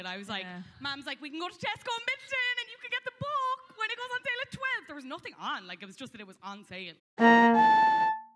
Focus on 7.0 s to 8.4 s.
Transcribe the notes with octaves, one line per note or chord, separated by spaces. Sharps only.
A#3 A#5
A5